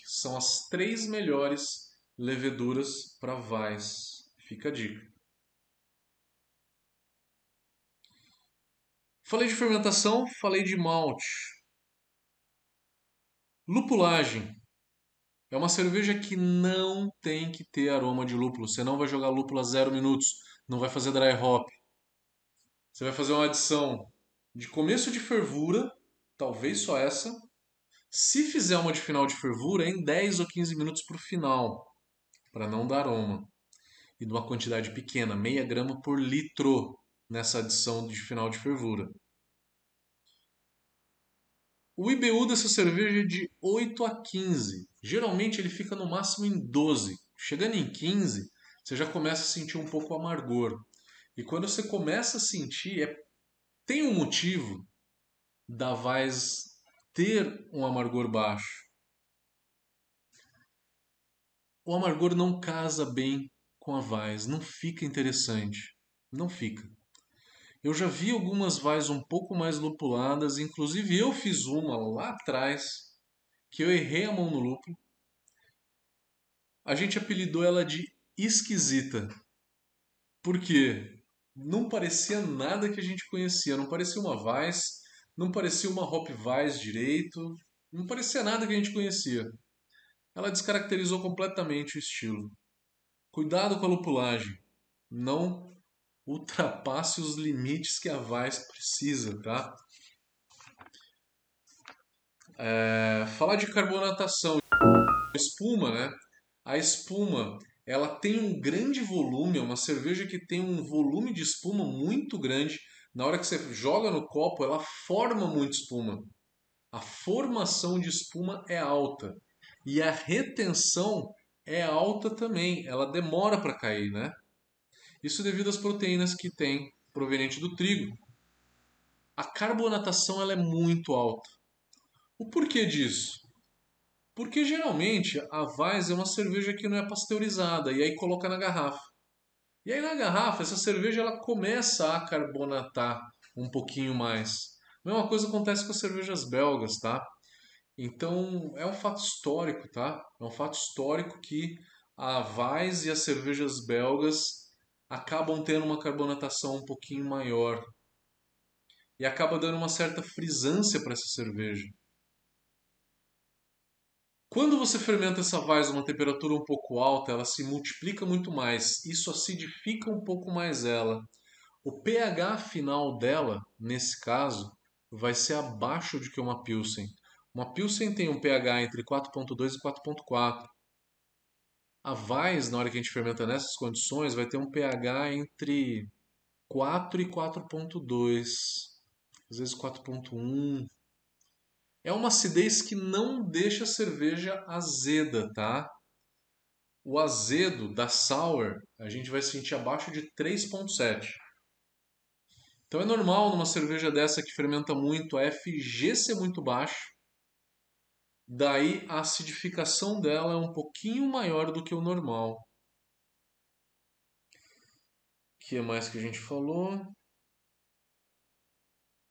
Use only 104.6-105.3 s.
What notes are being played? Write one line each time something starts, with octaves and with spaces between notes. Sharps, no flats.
F6
A#2 F#3 A#3 C#4 E4 E6
E6
D#6